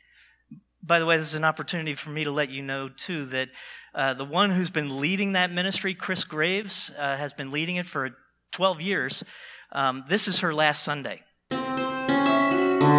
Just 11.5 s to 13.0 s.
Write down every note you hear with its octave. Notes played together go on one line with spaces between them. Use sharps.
C4
C5
C#4
E5
F#4
D3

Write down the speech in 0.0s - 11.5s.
By the way, this is an opportunity for me to let you know too that uh, the one who's been leading that ministry, Chris Graves, uh, has been leading it for 12 years. Um, this is her last Sunday.